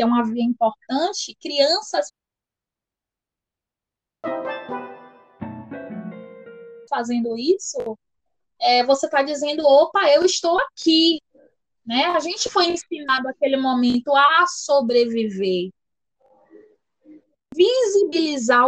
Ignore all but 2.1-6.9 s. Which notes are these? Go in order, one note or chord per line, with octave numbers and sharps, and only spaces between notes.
C4 D#4 E4 D#5 E5
C5 D5 A5
B3 G4 B4
F#2 B2 A3 D#4 A5 A#5
C#4 F#4 B4 C5 D#5 E5
F3 F#3 G#3 A3 F#4
A#4 C5
A#4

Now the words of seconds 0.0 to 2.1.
uma via importante, crianças